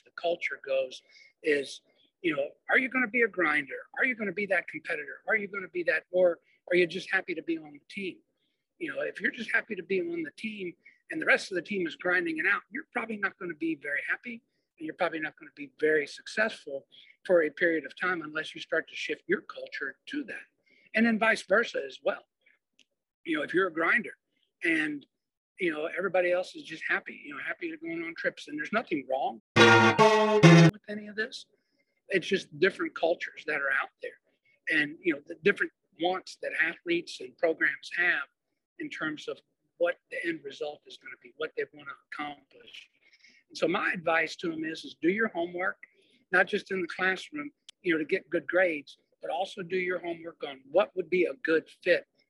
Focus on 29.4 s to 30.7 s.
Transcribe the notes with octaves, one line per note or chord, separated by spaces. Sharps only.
G#2 A#4
G#3
D#3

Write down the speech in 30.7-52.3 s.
with any of this. It's just different cultures that are out there, and you know the different wants that athletes and programs have in terms of what the end result is going to be, what they want to accomplish. And so my advice to them is, is do your homework, not just in the classroom, you know, to get good grades, but also do your homework on what would be a good fit